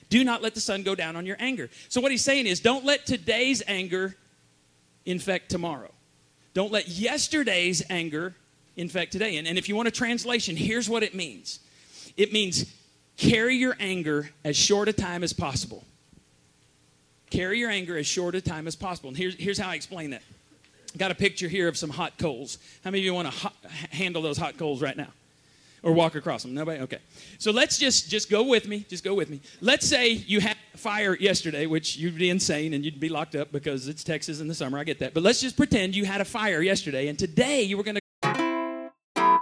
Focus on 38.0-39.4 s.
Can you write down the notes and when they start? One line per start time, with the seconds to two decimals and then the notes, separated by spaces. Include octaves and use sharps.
38.23 C#3 F3 F#3 G#3
38.34 C4 E4
39.16 F#3 A3 B3 E4 G4